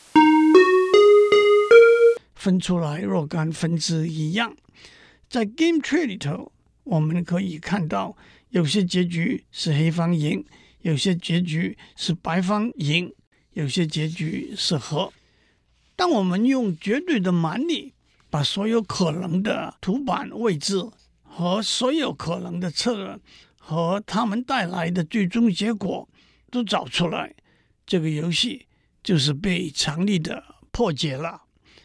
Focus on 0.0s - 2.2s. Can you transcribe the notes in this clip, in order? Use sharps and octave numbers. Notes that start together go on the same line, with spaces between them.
D#4
F#4
G#4
G#4
A#4